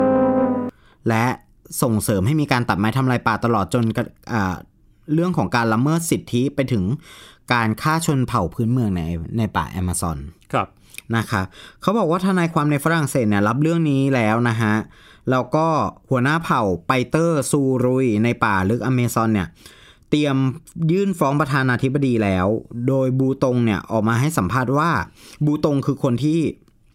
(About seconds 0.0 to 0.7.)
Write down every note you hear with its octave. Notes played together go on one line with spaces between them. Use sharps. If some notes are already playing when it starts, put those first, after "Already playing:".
Already playing: G2 D#3 G#3 C4
B3
B3